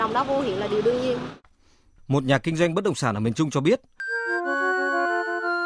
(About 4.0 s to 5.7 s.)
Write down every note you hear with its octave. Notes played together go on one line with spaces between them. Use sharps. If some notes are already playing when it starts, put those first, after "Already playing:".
Already playing: G6
A#4
F4
C#4 F#6
F#4
C#4
F4
A4
F4
F4 F6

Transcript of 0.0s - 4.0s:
đồng đó vô hiệu là điều đương nhiên. Một nhà kinh doanh bất động sản ở miền Trung cho biết,